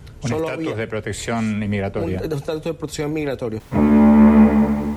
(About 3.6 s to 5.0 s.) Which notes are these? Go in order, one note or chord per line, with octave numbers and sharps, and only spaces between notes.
D2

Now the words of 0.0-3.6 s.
Un estatus de protección migratoria. Un estatus de protección migratoria.